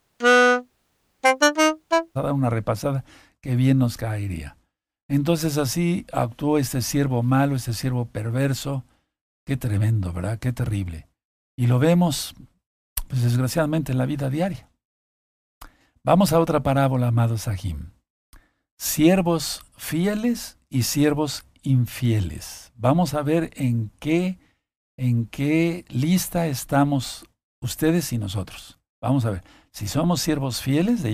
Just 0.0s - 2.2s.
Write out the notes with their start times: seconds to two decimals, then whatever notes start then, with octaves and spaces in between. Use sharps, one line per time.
0.23 B3
1.25 C4
1.42 D4
1.58 D#4
1.92 E4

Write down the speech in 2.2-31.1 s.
a dar una repasada que bien nos caería. Entonces así actuó este siervo malo, este siervo perverso. Qué tremendo, ¿verdad? Qué terrible. Y lo vemos, pues desgraciadamente, en la vida diaria. Vamos a otra parábola, amado Sahim. Siervos fieles y siervos infieles. Vamos a ver en qué, en qué lista estamos ustedes y nosotros. Vamos a ver si somos siervos fieles de